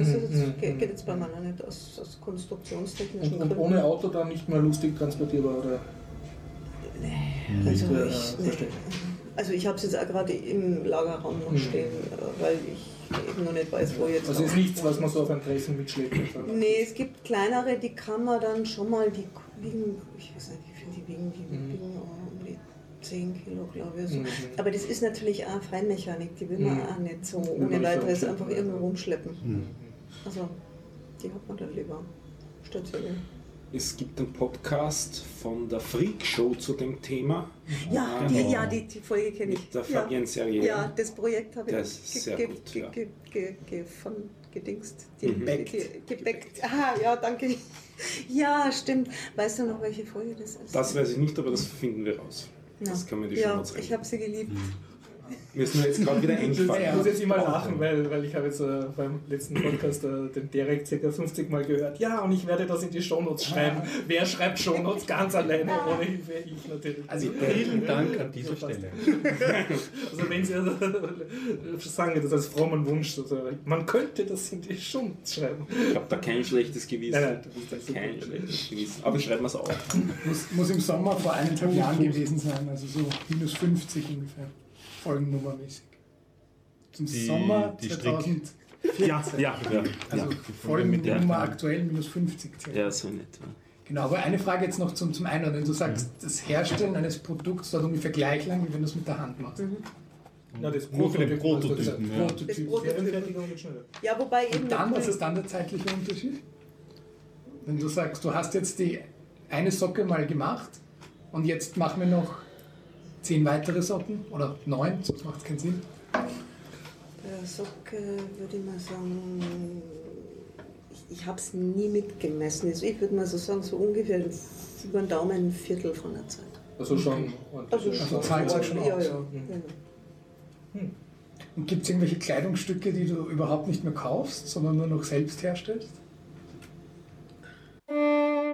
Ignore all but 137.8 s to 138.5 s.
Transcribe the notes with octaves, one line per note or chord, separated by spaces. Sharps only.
D4